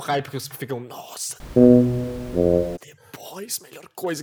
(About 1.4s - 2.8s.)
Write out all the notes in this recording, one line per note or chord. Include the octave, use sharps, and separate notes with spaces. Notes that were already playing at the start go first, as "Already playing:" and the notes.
B2
F2